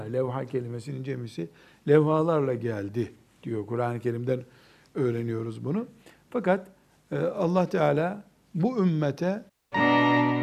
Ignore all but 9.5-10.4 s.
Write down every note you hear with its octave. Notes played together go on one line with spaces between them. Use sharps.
B2 D4 A#5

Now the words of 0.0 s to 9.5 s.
levha kelimesinin cemisi levhalarla geldi diyor. Kur'an-ı Kerim'den öğreniyoruz bunu. Fakat e, Allah Teala bu ümmete